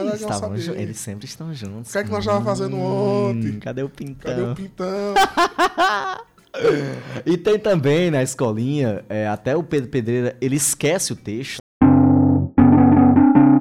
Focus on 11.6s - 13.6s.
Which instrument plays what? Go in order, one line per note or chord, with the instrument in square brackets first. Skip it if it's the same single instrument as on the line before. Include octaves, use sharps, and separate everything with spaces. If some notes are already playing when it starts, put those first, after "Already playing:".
[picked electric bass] F#2 C#3 C4 D4
F#2 C#3 B3 C#4
D4
B3 C#4
D4
B3 C#4
C4 D4
C#3 C4 D4